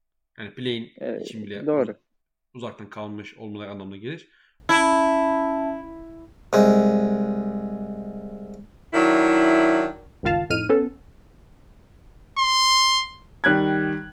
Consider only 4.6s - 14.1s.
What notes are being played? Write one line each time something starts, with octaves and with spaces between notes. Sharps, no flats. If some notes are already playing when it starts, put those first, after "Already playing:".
C#4 E4 E5 A5
C2 G#3
D#3 F#3 D4 E4
G1 C#2 D#3 F4 F5 A5
F2 A2 D#4 F6 D#7
B3 C#4 A4
C6
D#3 G3 F#6 G#6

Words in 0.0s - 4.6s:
Yani play'in evet, için bile doğru. uzaktan kalmış olmaları anlamına gelir.